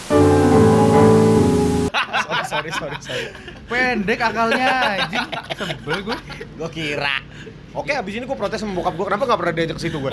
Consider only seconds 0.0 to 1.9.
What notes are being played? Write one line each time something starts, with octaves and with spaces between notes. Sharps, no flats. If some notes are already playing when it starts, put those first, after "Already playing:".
F#2 D3 F#3 D4
C4
C4
B3
A2 E3 G3 C4
C#4
A2 E3 G3 D4
E2 C#3 F#3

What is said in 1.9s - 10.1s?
sorry, sorry, sorry, sorry. Pendek akalnya anjing. Sebel gue. Gue kira. Oke, abis ini gue protes sama bokap gue. Kenapa nggak pernah diajak ke situ gue?